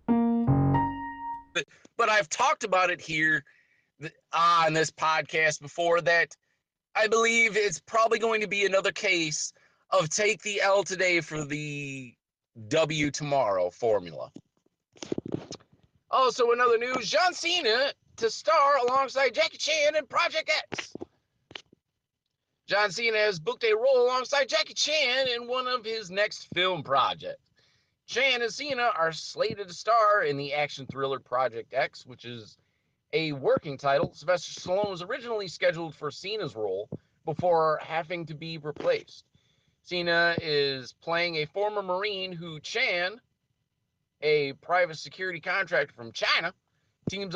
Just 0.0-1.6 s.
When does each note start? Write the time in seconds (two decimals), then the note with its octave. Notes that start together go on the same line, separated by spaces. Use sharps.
0.08 A#3
0.47 F#1
0.74 A#5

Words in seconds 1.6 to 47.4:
it, but I've talked about it here on ah, this podcast before that I believe it's probably going to be another case of take the L today for the W tomorrow formula. Also, another news John Cena to star alongside Jackie Chan in Project X. John Cena has booked a role alongside Jackie Chan in one of his next film projects. Chan and Cena are slated to star in the action thriller Project X, which is a working title. Sylvester Stallone was originally scheduled for Cena's role before having to be replaced. Cena is playing a former Marine who Chan, a private security contractor from China, teams